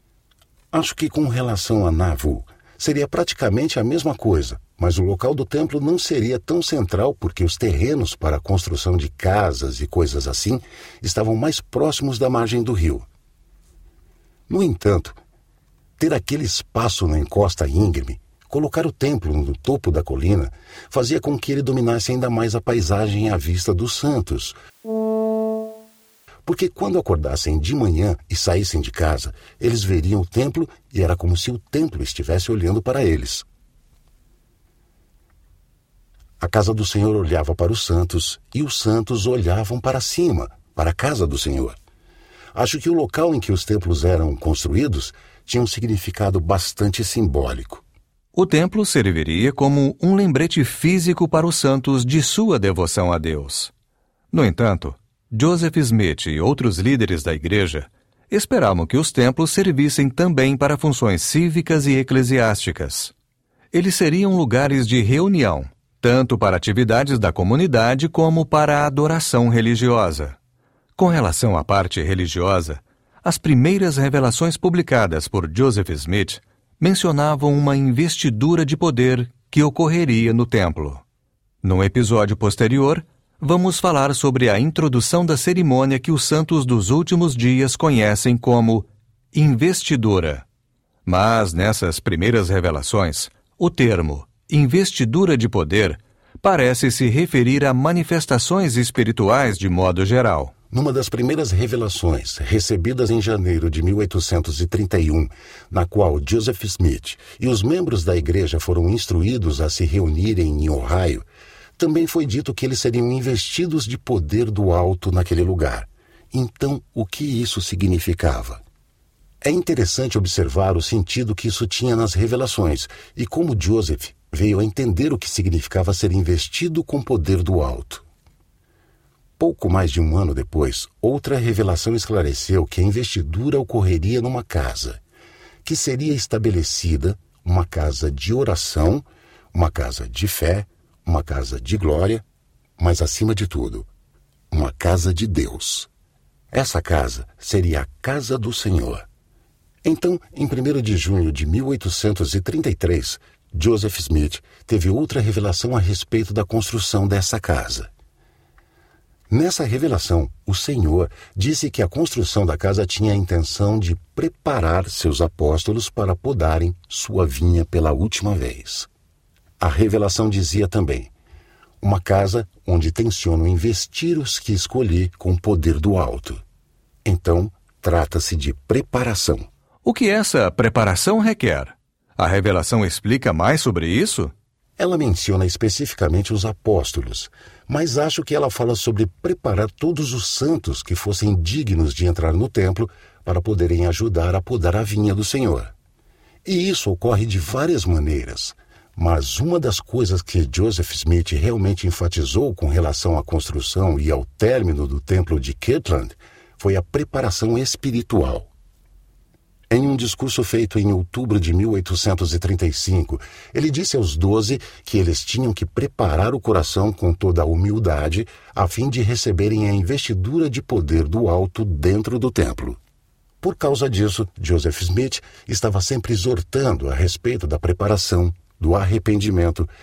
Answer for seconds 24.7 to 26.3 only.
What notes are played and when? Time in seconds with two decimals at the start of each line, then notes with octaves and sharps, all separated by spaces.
24.86 A3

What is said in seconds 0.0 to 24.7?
Acho que com relação a Navu, seria praticamente a mesma coisa, mas o local do templo não seria tão central porque os terrenos para a construção de casas e coisas assim estavam mais próximos da margem do rio. No entanto, ter aquele espaço na encosta íngreme, colocar o templo no topo da colina, fazia com que ele dominasse ainda mais a paisagem à vista dos santos,